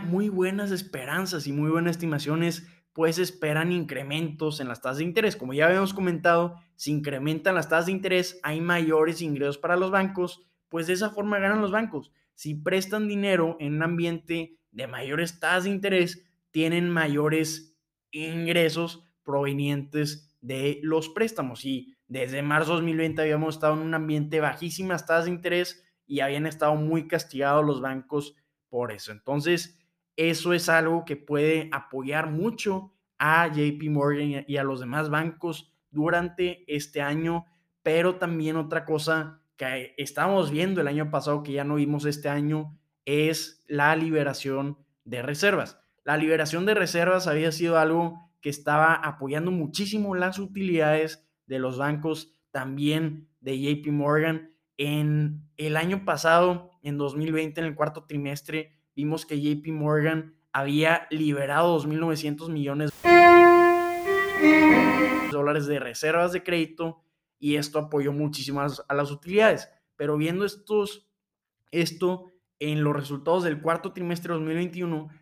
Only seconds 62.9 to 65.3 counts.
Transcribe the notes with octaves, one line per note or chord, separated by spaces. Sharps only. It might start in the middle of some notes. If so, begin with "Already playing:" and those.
F4
G4
D#4
C4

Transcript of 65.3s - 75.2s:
de dólares de reservas de crédito y esto apoyó muchísimo a las utilidades. Pero viendo estos, esto en los resultados del cuarto trimestre de 2021,